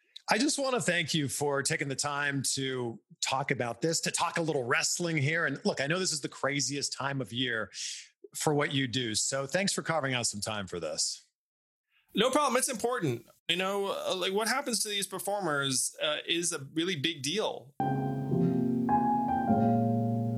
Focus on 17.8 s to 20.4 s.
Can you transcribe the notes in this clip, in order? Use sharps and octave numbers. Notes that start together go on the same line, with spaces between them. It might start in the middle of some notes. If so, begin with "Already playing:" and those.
Already playing: C#3 G#3 C4 G5
C3 F3 A#3
G#5
G5
A#2 G#3 C#4 F5